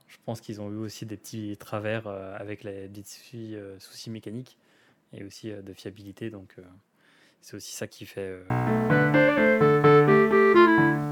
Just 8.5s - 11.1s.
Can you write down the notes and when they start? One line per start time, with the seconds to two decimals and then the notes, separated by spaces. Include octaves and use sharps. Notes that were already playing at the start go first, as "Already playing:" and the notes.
Already playing: B1
8.67 A3
8.90 D3 B4
9.14 D4 C5
9.28 D5
9.37 A3 C5
9.60 D3 A4
9.83 D3 A4
10.07 A3 G4
10.31 A3 G4
10.54 A3 F4
10.67 E4
10.78 D3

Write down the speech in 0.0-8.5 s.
Je pense qu'ils ont eu aussi des petits travers euh, avec les euh, soucis, mécaniques et aussi de fiabilité. Donc c'est aussi ça qui fait,